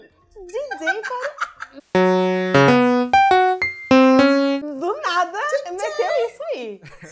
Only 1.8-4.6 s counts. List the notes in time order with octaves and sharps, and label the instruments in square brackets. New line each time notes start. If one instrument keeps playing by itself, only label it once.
[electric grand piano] F#3
C#3
B3
G5
F#4
C7
C4
C#4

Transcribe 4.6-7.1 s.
Do nada, meteu isso aí.